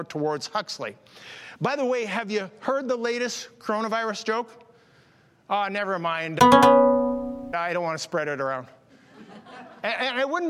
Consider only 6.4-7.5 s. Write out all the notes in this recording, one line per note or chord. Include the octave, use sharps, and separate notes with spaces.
B3
C#4
B3